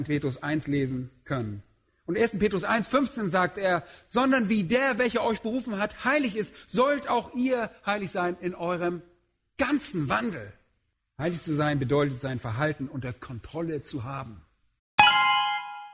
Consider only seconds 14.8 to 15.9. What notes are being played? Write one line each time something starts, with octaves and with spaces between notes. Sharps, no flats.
G#5 B5 C6 F6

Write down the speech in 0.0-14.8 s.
Petrus 1 lesen können. Und 1. Petrus 1, 15 sagt er, sondern wie der, welcher euch berufen hat, heilig ist, sollt auch ihr heilig sein in eurem ganzen Wandel. Heilig zu sein bedeutet, sein Verhalten unter Kontrolle zu haben.